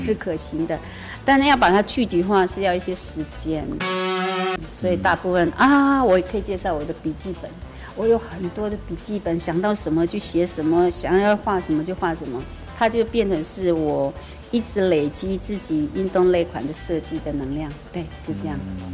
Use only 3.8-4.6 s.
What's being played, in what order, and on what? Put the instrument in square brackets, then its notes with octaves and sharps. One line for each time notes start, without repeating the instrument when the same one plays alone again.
[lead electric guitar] F#3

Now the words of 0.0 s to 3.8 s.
是可行的，但是要把它具体化是要一些时间，